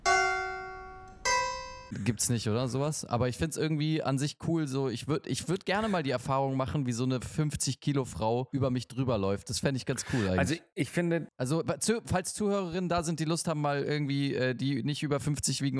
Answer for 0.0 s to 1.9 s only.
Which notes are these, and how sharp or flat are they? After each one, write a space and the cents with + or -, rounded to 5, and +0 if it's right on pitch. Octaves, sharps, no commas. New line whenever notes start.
F#4 +25 F5 +0
C5 -5 B5 +0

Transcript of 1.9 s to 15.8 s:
Gibt's nicht, oder? Sowas. Aber ich find's irgendwie an sich cool, so, ich würde ich würd gerne mal die Erfahrung machen, wie so eine 50-Kilo-Frau über mich drüber läuft. Das fände ich ganz cool eigentlich. Also ich finde, Also, falls Zuhörerinnen da sind, die Lust haben, mal irgendwie, äh, die nicht über 50 wiegen